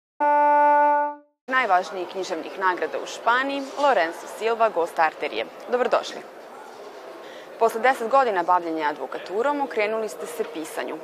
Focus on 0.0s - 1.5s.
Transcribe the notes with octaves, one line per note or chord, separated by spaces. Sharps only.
D4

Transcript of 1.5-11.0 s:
najvažnijih književnih nagrada u Španiji Lorenzo Silva Gostarterije. Dobrodošli. Posle 10 godina bavljenja advokaturom okrenuli ste se pisanju.